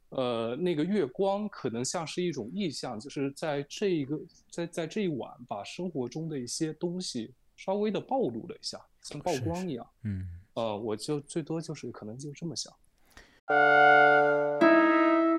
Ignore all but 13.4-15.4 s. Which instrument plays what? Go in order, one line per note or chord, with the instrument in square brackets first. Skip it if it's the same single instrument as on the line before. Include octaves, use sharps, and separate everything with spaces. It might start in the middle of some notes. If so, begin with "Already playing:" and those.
[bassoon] D3 [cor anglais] F5 [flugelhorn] F#5
[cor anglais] D#4 [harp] E4 [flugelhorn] E5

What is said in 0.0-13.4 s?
呃，那个月光可能像是一种意象，就是在这一个在在这一晚，把生活中的一些东西稍微的暴露了一下，像曝光一样。嗯，呃，我就最多就是可能就这么想。